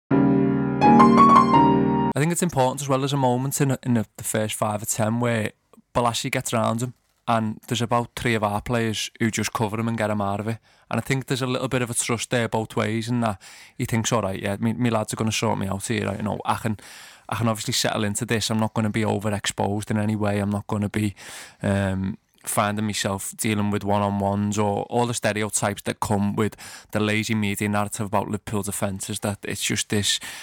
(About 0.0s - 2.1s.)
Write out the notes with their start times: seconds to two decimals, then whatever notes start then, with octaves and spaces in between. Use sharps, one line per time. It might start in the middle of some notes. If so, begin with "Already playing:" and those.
0.11 D#2 C#3 G3 A#3
0.81 D#2 C#3 G3 A#3 G#5
0.99 C6
1.18 C#6
1.29 C#6
1.36 C6
1.53 D#2 C#3 G3 A#3 A#5